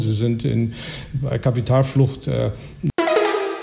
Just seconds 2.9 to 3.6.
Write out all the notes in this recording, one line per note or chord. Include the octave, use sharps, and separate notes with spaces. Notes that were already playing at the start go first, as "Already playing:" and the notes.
E4
D#5
G#4
G4